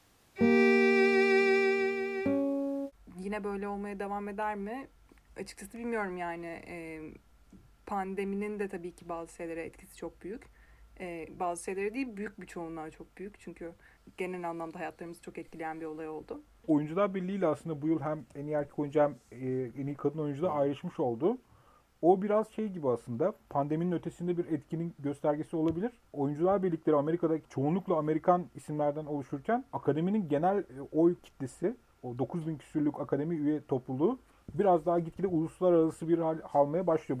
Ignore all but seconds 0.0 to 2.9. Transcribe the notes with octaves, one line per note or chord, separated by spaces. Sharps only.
A#3 G4
C#4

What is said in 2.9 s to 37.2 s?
yine böyle olmaya devam eder mi? Açıkçası bilmiyorum yani. E, pandeminin de tabii ki bazı şeylere etkisi çok büyük. Ee, bazı şeylere değil büyük bir çoğunluğa çok büyük. Çünkü genel anlamda hayatlarımızı çok etkileyen bir olay oldu. Oyuncular Birliği ile aslında bu yıl hem en iyi erkek oyuncu hem e, en iyi kadın oyuncu da ayrışmış oldu. O biraz şey gibi aslında pandeminin ötesinde bir etkinin göstergesi olabilir. Oyuncular birlikleri Amerika'da çoğunlukla Amerikan isimlerden oluşurken akademinin genel e, oy kitlesi o 9000 küsürlük akademi üye topluluğu biraz daha gitgide uluslararası bir hal almaya başlıyor.